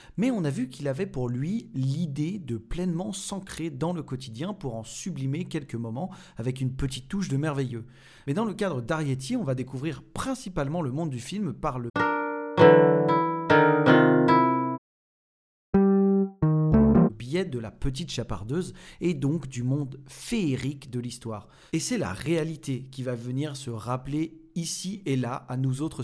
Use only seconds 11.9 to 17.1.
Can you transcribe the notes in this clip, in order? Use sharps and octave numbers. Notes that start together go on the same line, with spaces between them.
D4 A#4
D3 E3 F#3
E4
D3 D#3 D#4 A#4
C3 D#3 F4
E4
G3
D#3
C#2 A3
E3 F3 G3 A#3